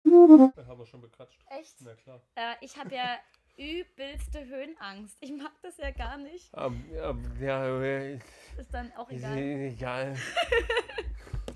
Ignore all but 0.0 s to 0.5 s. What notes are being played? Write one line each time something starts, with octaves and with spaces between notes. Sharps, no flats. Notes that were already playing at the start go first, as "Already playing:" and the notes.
D#4
F4
D#4
C4